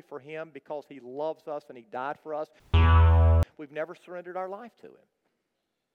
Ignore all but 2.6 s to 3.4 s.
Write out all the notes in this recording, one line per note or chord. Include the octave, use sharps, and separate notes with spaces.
E2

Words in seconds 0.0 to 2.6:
for Him because He loves us and He died for us.